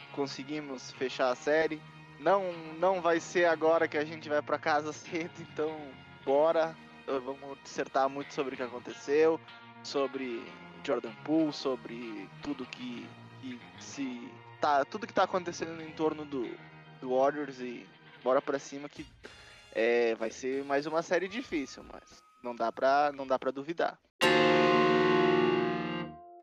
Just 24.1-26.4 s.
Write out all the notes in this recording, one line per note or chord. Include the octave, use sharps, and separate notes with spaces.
D#2 F3 F4 F#4 G#4 A4 C5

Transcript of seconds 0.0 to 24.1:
conseguimos fechar a série não, não vai ser agora que a gente vai para casa cedo, então bora. Vamos dissertar muito sobre o que aconteceu, sobre Jordan Poole, sobre tudo que, que se tá, tudo que tá acontecendo em torno do, do Warriors e bora para cima que é, vai ser mais uma série difícil, mas não dá para não dá para duvidar.